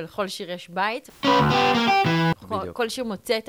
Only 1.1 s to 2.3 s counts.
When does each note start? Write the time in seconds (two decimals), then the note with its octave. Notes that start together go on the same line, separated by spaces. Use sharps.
1.24 C#4 B4
1.39 D2
1.50 B3 G4
1.74 A#3 A#4
1.88 G4
2.06 E3